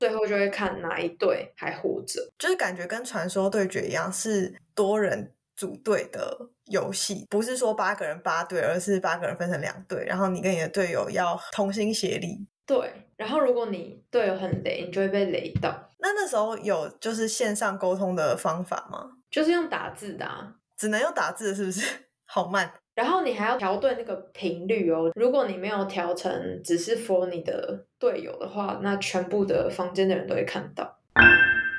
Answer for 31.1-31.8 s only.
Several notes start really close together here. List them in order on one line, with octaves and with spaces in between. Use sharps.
A6 G6 E7